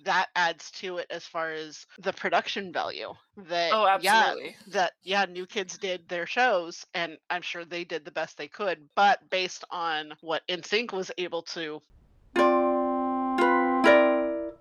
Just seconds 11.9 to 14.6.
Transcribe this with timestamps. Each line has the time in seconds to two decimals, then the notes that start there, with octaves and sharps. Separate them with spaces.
12.36 C4 F4 D5
13.38 F4 B4
13.84 E4 A#4 D5